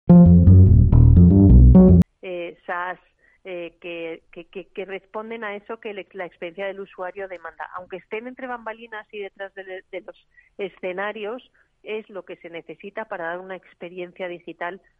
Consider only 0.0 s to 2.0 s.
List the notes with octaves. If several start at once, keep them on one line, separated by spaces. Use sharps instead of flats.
F3
F2
F#2
D#1
D#1
F2
G2
B1
F#3
F2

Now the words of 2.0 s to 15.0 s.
eh, SaaS eh, que, que, responden a eso que la experiencia del usuario demanda. Aunque estén entre bambalinas y detrás de, de los escenarios, es lo que se necesita para dar una experiencia digital